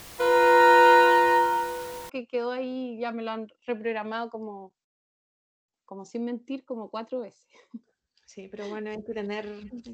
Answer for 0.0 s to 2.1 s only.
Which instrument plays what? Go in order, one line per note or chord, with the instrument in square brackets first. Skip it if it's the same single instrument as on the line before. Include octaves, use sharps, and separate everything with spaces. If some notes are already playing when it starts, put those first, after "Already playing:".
[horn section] F4 B4 A#5